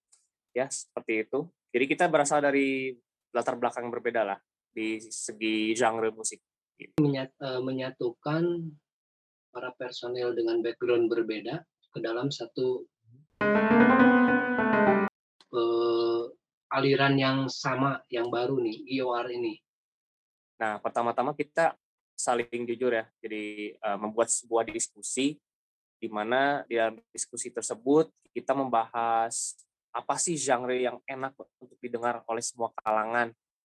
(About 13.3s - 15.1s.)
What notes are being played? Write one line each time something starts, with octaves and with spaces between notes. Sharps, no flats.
G#3
A3
A#3
B3
C4
B3
B3
A3
G#3
G3